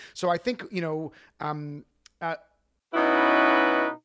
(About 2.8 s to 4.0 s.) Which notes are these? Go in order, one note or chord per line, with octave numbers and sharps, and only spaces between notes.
B2 C#4 D#4 E4 F#4 B4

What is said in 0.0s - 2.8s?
So I think you know. Um, uh,